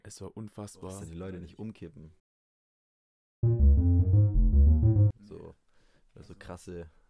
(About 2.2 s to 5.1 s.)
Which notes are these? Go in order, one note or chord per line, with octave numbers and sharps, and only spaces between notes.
A#2
C#2
F2
F#2
G#2
F1
C#2
D#2
A2
G#2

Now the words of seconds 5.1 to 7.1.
So, so also krasse